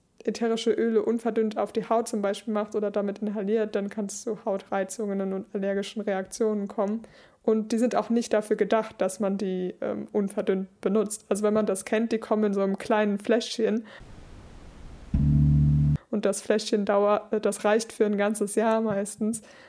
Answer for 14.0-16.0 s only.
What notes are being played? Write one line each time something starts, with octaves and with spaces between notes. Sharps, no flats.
D2 C3